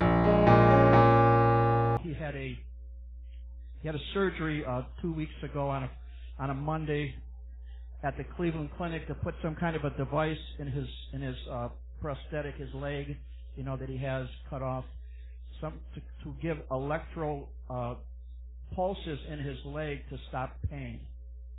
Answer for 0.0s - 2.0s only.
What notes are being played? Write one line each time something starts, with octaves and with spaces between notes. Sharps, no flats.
A#1
G#3
A#2
C#4
A#2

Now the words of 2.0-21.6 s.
He had a he had a surgery uh, two weeks ago on a on a Monday at the Cleveland Clinic to put some kind of a device in his in his uh, prosthetic, his leg, you know that he has cut off, some to, to give electro uh, pulses in his leg to stop pain.